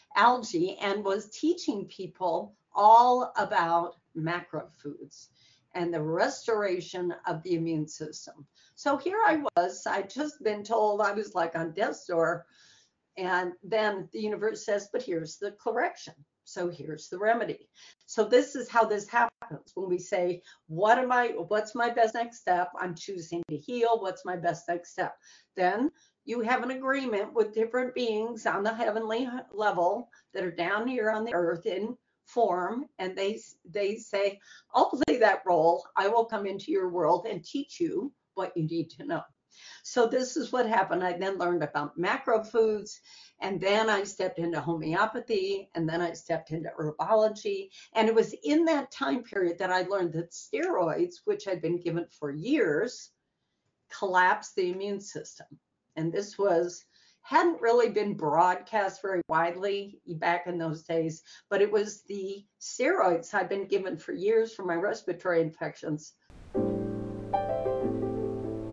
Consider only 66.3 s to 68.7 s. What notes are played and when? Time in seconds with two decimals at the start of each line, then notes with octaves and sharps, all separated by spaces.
66.54 A2 G3 D4 G4 C5
67.33 D5 G5
67.49 C5 E5
67.65 G4 C5
67.81 A2 A3 C4 G4
68.02 G4
68.15 A4
68.23 G4
68.44 E4 A4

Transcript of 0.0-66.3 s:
algae and was teaching people all about macro foods and the restoration of the immune system. So here I was, I'd just been told I was like on death's door. And then the universe says, but here's the correction. So here's the remedy. So this is how this happens when we say, what am I, what's my best next step? I'm choosing to heal. What's my best next step? Then you have an agreement with different beings on the heavenly level that are down here on the earth in form and they they say i'll play that role. I will come into your world and teach you what you need to know. So this is what happened. I then learned about macro foods and then i stepped into homeopathy and then i stepped into herbology. And it was in that time period that i learned that steroids which i'd been given for years collapse the immune system. And this was hadn't really been broadcast very widely back in those days, but it was the steroids I'd been given for years for my respiratory infections